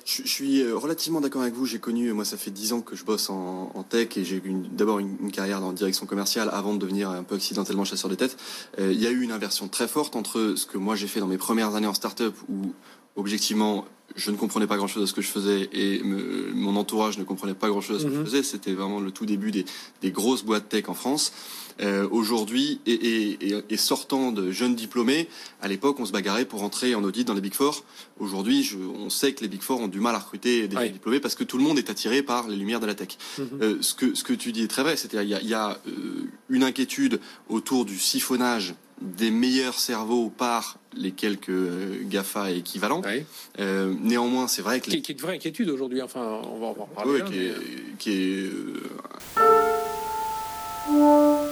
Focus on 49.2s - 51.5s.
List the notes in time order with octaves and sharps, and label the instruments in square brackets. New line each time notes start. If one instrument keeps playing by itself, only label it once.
[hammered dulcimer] A4 F5
[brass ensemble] D4